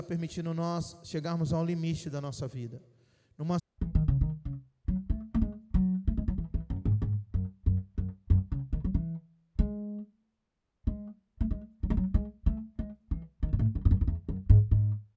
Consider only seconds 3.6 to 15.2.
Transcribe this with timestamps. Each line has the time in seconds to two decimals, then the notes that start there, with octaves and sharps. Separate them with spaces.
3.81 E3
3.95 D#3
4.08 C#3
4.21 D#3
4.45 C#3
4.88 F#3
5.10 A3
5.34 A3
5.42 G#3
5.74 F#3
6.08 A3
6.17 G#3
6.28 F#3
6.38 E3
6.54 E3
6.70 F#2
6.85 G#2
7.02 G#2
7.34 F#2
7.66 F#2
7.98 F#2
8.30 F#2
8.52 C#3
8.73 D#3
8.84 F#3
8.94 E3
9.59 G#3
10.87 G#3
11.41 A3
11.51 G#3
11.83 F#3
11.90 G#3
11.97 F#3
12.14 G#3
12.46 A3
12.79 G#3
13.11 E3
13.43 D#3
13.53 G#2
13.59 A2
13.75 F#2
13.85 G#2
13.91 F#2
14.01 F#2
14.07 E2
14.29 F#2
14.50 G#2
14.71 G#2